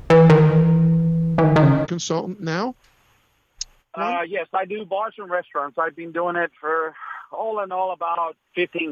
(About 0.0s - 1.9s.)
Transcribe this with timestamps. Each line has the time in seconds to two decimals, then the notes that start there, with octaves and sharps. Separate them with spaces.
0.10 E3
0.30 D#3
0.49 E3
1.38 E3
1.43 D#3
1.56 D#3
1.63 C#3